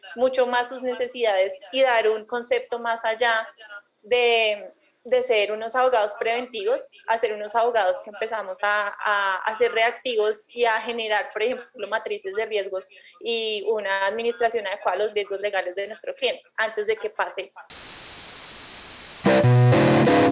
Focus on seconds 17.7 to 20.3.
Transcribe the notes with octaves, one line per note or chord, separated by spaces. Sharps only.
G3 E4 A#4 C5 D5
B2
C#3 A3 D4 E4 F#4 C5
C#4 D#4 F4 G#4 B4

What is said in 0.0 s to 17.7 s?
mucho más sus necesidades y dar un concepto más allá de, de ser unos abogados preventivos a ser unos abogados que empezamos a, a, ser reactivos y a generar, por ejemplo, matrices de riesgos y una administración adecuada a los riesgos legales de nuestro cliente antes de que pase